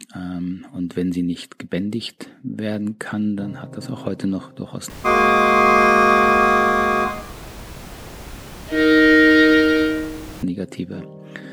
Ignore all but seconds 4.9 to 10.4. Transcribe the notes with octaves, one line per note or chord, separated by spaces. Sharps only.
G#3 A#3 F#4 C6 D6 D#6
D#4 A#4